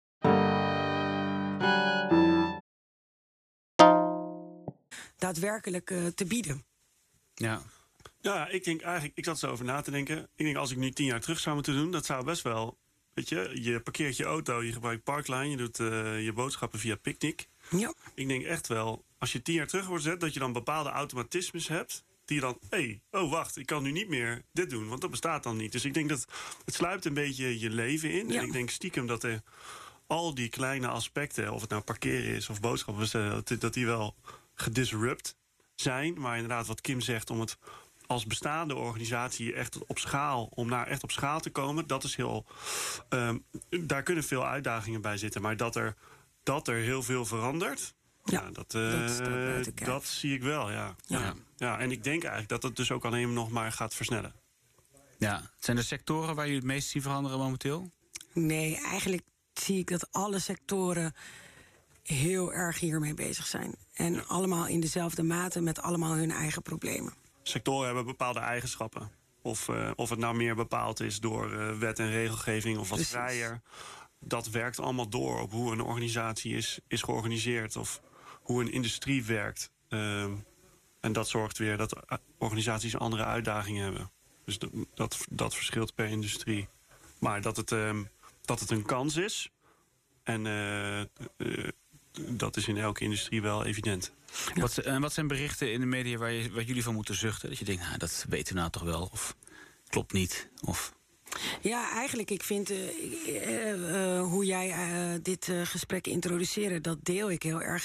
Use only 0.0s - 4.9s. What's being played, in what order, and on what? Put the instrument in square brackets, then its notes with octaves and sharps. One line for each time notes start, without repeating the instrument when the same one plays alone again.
[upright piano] G2 [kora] D3 G3 A#3 [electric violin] D#5 G5
[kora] F#3 G3 [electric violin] G#5 F#6
[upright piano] F2 [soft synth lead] E4 [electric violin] A5
[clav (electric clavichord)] F3 D#4 F4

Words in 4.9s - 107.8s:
daadwerkelijk eh, te bieden. Ja. Ja, ik denk eigenlijk, ik zat zo over na te denken. Ik denk als ik nu tien jaar terug zou moeten doen, dat zou best wel. Weet je, je parkeert je auto, je gebruikt Parkline, je doet eh, je boodschappen via Picnic. Ja. Ik denk echt wel, als je tien jaar terug wordt gezet, dat je dan bepaalde automatismes hebt. Die dan, hé, hey, oh wacht, ik kan nu niet meer dit doen, want dat bestaat dan niet. Dus ik denk dat het sluipt een beetje je leven in. Ja. En ik denk stiekem dat er al die kleine aspecten, of het nou parkeren is of boodschappen bestellen, dat, dat die wel gedisrupt zijn. Maar inderdaad, wat Kim zegt, om het als bestaande organisatie echt op schaal, om naar echt op schaal te komen, dat is heel. ehm, daar kunnen veel uitdagingen bij zitten. Maar dat er, dat er heel veel verandert. Ja, Ja, dat, eh, dat dat zie ik wel, ja. Ja. ja. En ik denk eigenlijk dat het dus ook alleen nog maar gaat versnellen. ja. Zijn er sectoren waar jullie het meest zien veranderen momenteel? Nee, eigenlijk zie ik dat alle sectoren heel erg hiermee bezig zijn. En allemaal in dezelfde mate met allemaal hun eigen problemen. Sectoren hebben bepaalde eigenschappen. Of, eh, of het nou meer bepaald is door eh, wet en regelgeving of wat Precies. vrijer. Dat werkt allemaal door op hoe een organisatie is, is georganiseerd. Of hoe een industrie werkt. Ehm, en dat zorgt weer dat eh, organisaties andere uitdagingen hebben. Dus dat, dat, dat verschilt per industrie. Maar dat het, ehm, dat het een kans is. En eh, eh, dat is in elke industrie wel evident. Wat, en wat zijn berichten in de media waar, je, waar jullie van moeten zuchten? Dat je denkt, nou, dat weten we nou toch wel. Of klopt niet. Of, Ja, eigenlijk, ik vind eh, eh, eh, hoe jij dit gesprek introduceert, dat deel ik heel erg.